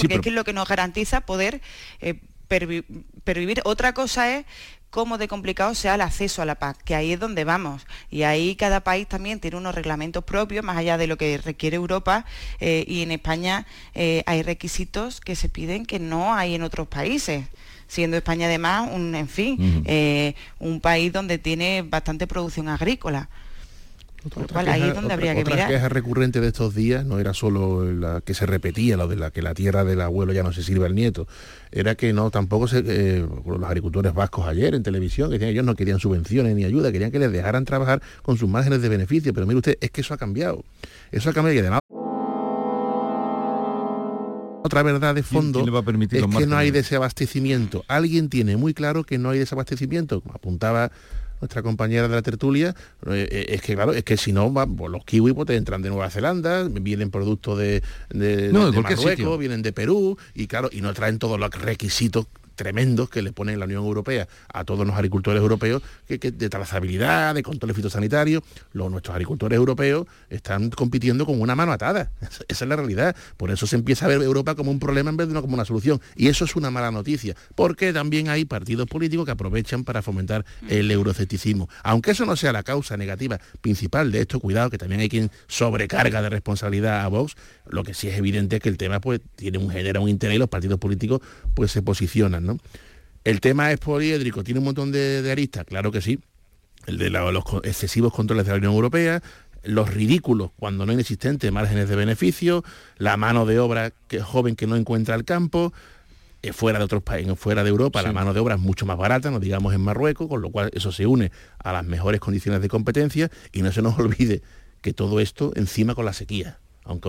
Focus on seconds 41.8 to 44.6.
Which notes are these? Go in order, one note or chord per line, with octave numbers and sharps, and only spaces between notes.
E3 G#3 A3 B3 C4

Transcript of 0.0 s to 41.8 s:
porque pero- es que es lo que nos garantiza poder eh, pervi- pervivir. Otra cosa es cómo de complicado sea el acceso a la paz, que ahí es donde vamos. Y ahí cada país también tiene unos reglamentos propios, más allá de lo que requiere Europa, eh, y en España eh, hay requisitos que se piden que no hay en otros países siendo España además un, en fin, eh, un país donde tiene bastante producción agrícola. Con lo cual, ahí es donde otra- habría que otra mirar. queja recurrente de estos días no era solo la que se repetía, lo de la que la tierra del abuelo ya no se sirve al nieto, era que no tampoco se, eh, los agricultores vascos ayer en televisión que decían que ellos no querían subvenciones ni ayuda, querían que les dejaran trabajar con sus márgenes de beneficio, pero mire usted, es que eso ha cambiado. Eso ha cambiado y además